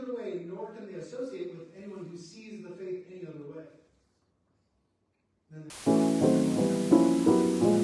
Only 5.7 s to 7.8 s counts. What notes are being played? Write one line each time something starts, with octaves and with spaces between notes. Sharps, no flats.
E3 A3 C#4 F#4
D#3 F#3 A3 C4
E3 G3 B3
F3 A#3 C#4 E4
F#3 B3 E4 G4 A#4
A#2 F3 G#3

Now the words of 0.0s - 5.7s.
other way, nor can they associate with anyone who sees the faith any other way than